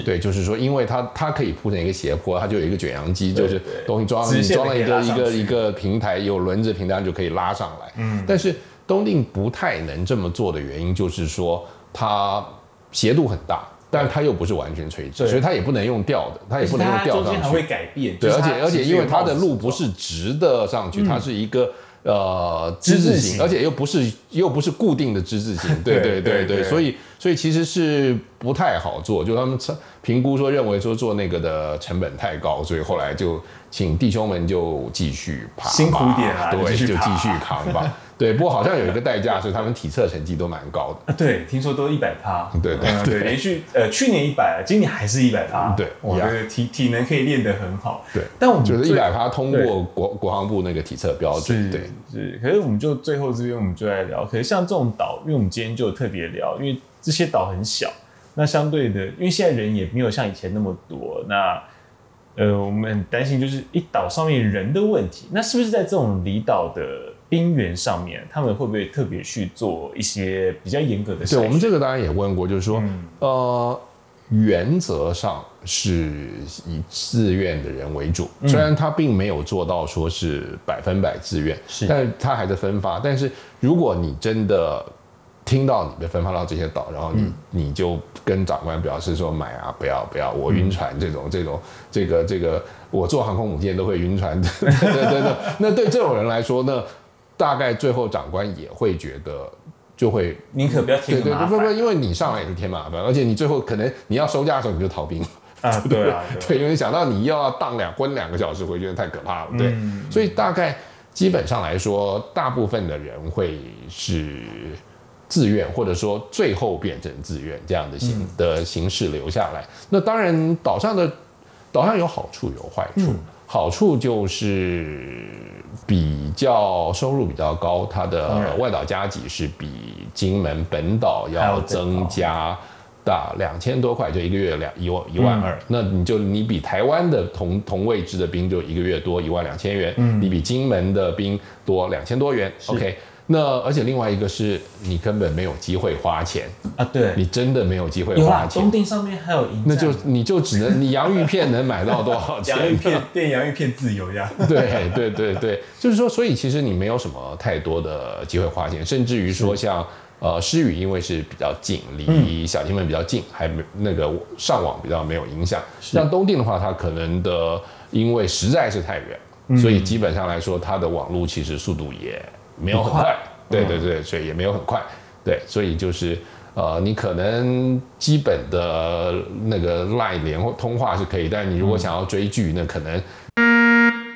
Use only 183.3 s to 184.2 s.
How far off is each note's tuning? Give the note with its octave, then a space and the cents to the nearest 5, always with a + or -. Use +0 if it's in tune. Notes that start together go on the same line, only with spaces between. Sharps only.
A#3 +10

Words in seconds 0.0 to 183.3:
对，就是说，因为它它可以铺成一个斜坡，它就有一个卷扬机，就是东西装你装了一个一个一个平台，有轮子平台就可以拉上来。嗯，但是东定不太能这么做的原因，就是说它斜度很大。但它又不是完全垂直，所以它也不能用吊的，它也不能用吊上去。中间还会改变。对，而且而且因为它的路不是直的上去，它是一个呃之字形，而且又不是又不是固定的之字形。对对对对，所以所以其实是不太好做。就他们评估说，认为说做那个的成本太高，所以后来就请弟兄们就继续爬，辛苦点啊，对，就继续扛吧。对，不过好像有一个代价是他们体测成绩都蛮高的。啊，对，听说都一百趴。对对对，连续呃去年一百，今年还是一百趴。对，我觉得体体能可以练得很好。对，但我们觉得一百趴通过国国防部那个体测标准。对，是。可是我们就最后这边我们就来聊，可是像这种岛，因为我们今天就特别聊，因为这些岛很小，那相对的，因为现在人也没有像以前那么多，那呃，我们很担心就是一岛上面人的问题，那是不是在这种离岛的？边缘上面，他们会不会特别去做一些比较严格的？对，我们这个当然也问过，就是说，嗯、呃，原则上是以自愿的人为主，虽然他并没有做到说是百分百自愿，是，但是他还在分发。但是如果你真的听到你被分发到这些岛，然后你、嗯、你就跟长官表示说买啊，不要不要，我晕船这种、嗯、这种这个这个，我坐航空母舰都会晕船，对对对对，那对这种人来说呢？大概最后长官也会觉得，就会宁可不要添麻烦。对对对，不不，因为你上来也是添麻烦，而且你最后可能你要收假的时候你就逃兵啊， 对啊，对，因为想到你又要当两关两个小时回去，太可怕了，对。嗯、所以大概基本上来说，大部分的人会是自愿，或者说最后变成自愿这样的形、嗯、的形式留下来。那当然，岛上的岛上有好处有坏处，嗯、好处就是。比较收入比较高，它的外岛加急是比金门本岛要增加大两千多块，就一个月两一万一万二。那你就你比台湾的同同位置的兵就一个月多一万两千元，嗯，你比金门的兵多两千多元。OK。那而且另外一个是你根本没有机会花钱啊，对，你真的没有机会花钱。东定上面还有营，那就你就只能你洋芋片能买到多少 钱？洋芋片变洋芋片自由呀。对对对对，就是说，所以其实你没有什么太多的机会花钱，甚至于说像呃诗雨，因为是比较近，离小金门比较近，还没那个上网比较没有影响。像东定的话，它可能的因为实在是太远，所以基本上来说，它的网络其实速度也。没有很快，快。对对对，所以也没有很快，对，所以就是呃，你可能基本的 那个 LINE 联或通话是可以，但你如果想要追剧，那可能